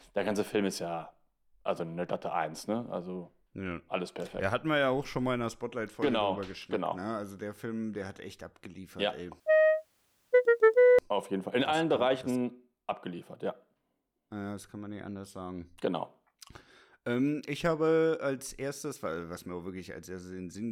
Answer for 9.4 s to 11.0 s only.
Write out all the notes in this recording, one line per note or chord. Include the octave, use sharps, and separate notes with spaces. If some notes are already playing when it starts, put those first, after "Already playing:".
D#5
B4
A#4
A4
B4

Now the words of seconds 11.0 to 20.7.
auf jeden Fall. In allen kann- Bereichen abgeliefert, ja. Ja, das kann man nicht anders sagen. Genau. Ähm, ich habe als erstes, weil- was mir auch wirklich als erstes in den Sinn